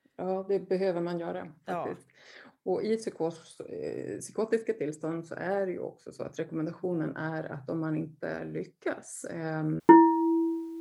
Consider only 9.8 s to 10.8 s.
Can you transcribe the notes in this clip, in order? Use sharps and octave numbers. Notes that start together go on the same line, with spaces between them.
E4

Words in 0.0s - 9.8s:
Ja, det behöver man göra. Faktiskt. Ja. Och i psykos, eh, psykotiska tillstånd så är det ju också så att rekommendationen är att om man inte lyckas eh,